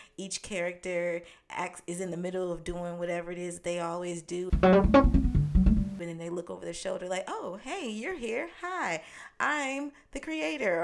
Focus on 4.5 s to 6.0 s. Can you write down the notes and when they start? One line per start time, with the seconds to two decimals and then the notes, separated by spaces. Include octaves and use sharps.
4.53 E3
4.63 F#3
4.73 G3
4.84 A3
4.94 C#4
5.04 B3
5.14 C#4
5.24 B3
5.35 D3
5.55 F#3
5.66 A3
5.77 G3